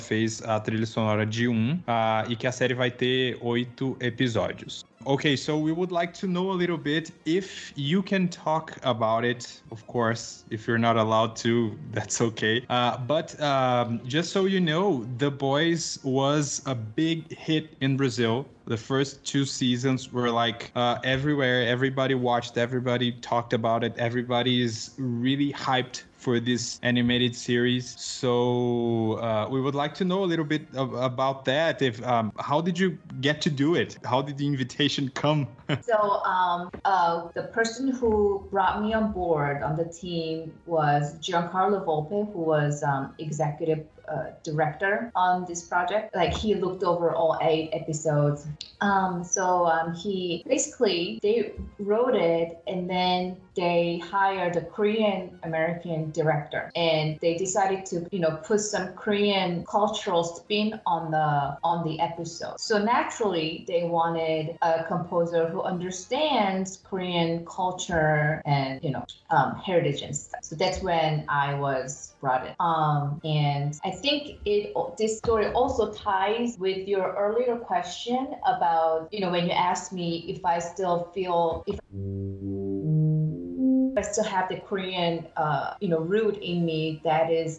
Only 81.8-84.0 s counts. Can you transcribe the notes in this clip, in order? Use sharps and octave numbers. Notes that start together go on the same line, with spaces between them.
G2
G2
D#3
F2
C4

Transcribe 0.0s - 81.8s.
fez a trilha sonora de um, ah, e que a série vai ter oito episódios. Okay, so we would like to know a little bit if you can talk about it. Of course, if you're not allowed to, that's okay. Uh, but um, just so you know, The Boys was a big hit in Brazil. The first two seasons were like uh, everywhere. Everybody watched. Everybody talked about it. Everybody is really hyped for this animated series. So uh, we would like to know a little bit of, about that. If um, how did you get to do it? How did the invitation come? So um, uh, the person who brought me on board on the team was Giancarlo Volpe, who was um, executive uh, director on this project. Like he looked over all eight episodes. Um, so um, he basically they wrote it and then they hired a Korean American director and they decided to you know put some Korean cultural spin on the on the episode. So naturally they wanted a composer who understands Korean culture and you know um, heritage and stuff. So that's when I was brought in. Um, and I think it this story also ties with your earlier question about you know when you asked me if I still feel if